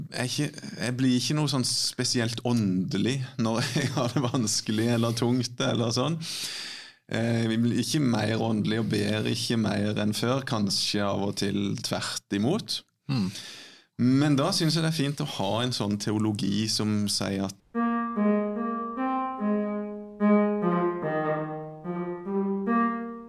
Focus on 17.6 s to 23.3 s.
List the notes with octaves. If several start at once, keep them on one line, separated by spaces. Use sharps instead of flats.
A#3
G#3
A#3
C4
G#3
G#3
F3
D#3
F3
G3
A#3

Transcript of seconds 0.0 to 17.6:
jeg, ikke, jeg blir ikke noe sånn spesielt åndelig når jeg har det vanskelig eller tungt. eller sånn. Eh, Vi blir ikke mer åndelig og ber ikke mer enn før, kanskje av og til tvert imot. Men da syns jeg det er fint å ha en sånn teologi som sier at